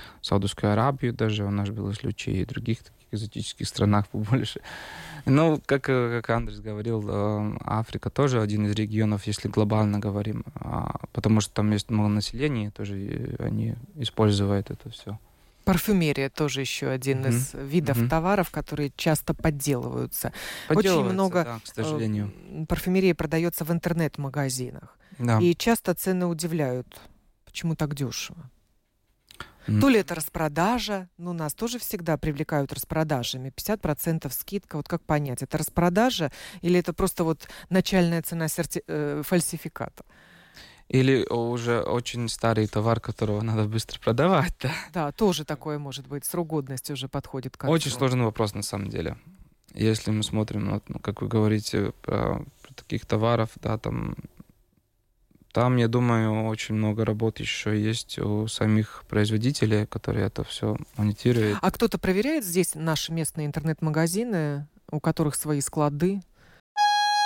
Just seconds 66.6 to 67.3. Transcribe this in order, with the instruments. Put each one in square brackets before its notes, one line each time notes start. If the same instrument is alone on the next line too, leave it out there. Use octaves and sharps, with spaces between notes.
[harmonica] G#5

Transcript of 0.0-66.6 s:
Саудовскую Аравию даже, у нас были случаи и других таких экзотических странах побольше. Ну, как, как Андрес говорил, э, Африка тоже один из регионов, если глобально говорим, а, потому что там есть много населения, тоже они используют это все. Парфюмерия тоже еще один mm-hmm. из видов mm-hmm. товаров, которые часто подделываются. Очень много да, к сожалению. Э, парфюмерии продается в интернет-магазинах. Да. И часто цены удивляют. Почему так дешево? То ли это распродажа, ну, нас тоже всегда привлекают распродажами. 50% скидка, вот как понять, это распродажа или это просто вот начальная цена серти... э, фальсификата? Или уже очень старый товар, которого надо быстро продавать, да? Да, тоже такое может быть. Срок годности уже подходит к Очень сложный вопрос на самом деле. Если мы смотрим, ну, как вы говорите, про, про таких товаров, да, там там, я думаю, очень много работ еще есть у самих производителей, которые это все монитируют. А кто-то проверяет здесь наши местные интернет-магазины, у которых свои склады,